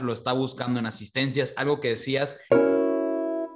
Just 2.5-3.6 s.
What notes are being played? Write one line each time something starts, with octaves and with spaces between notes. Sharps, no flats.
C#4 E4 F#4 A#4 C#5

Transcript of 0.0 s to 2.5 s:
lo está buscando en asistencias. Algo que decías